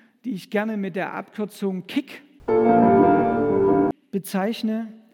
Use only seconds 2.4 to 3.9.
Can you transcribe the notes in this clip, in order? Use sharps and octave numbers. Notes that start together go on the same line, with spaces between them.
A#2 A4
F3 A#3
G2
D#3 A#3
A#2
A3
G2
D#3 A#3